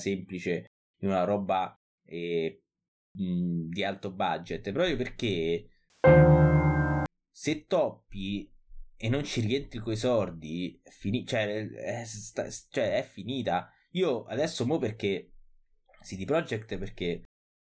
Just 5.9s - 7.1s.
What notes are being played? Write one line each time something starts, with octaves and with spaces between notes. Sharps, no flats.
D#2 D3 F3 C5